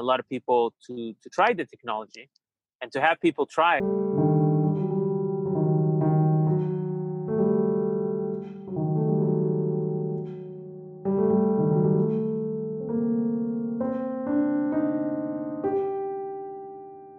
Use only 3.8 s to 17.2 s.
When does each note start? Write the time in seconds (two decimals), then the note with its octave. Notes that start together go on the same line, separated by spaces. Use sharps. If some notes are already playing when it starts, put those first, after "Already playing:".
Already playing: G3 A3
4.13 D3
4.18 D#3
4.64 G3
4.77 F#3
4.90 G3
5.45 F#3
5.55 D#3
6.01 D#3
6.47 F#3
7.28 A3
7.38 G3
8.67 F#3
8.76 D#3
8.95 A3
9.08 G3
9.22 F#3
11.05 G3
11.18 A3
11.30 G3
11.58 D#3
11.71 F#3
11.84 G3
11.97 A3
12.80 C4
12.89 A#3
13.80 C4
14.26 D4
14.72 D#4
15.64 G4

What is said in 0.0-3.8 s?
lot of people to to try the technology. And to have people try